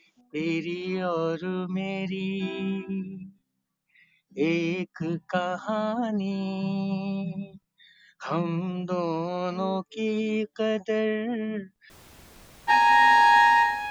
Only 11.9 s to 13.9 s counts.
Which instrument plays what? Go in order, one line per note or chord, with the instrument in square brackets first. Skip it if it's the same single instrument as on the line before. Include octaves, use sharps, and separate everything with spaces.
[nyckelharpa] G#5 [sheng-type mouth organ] A#5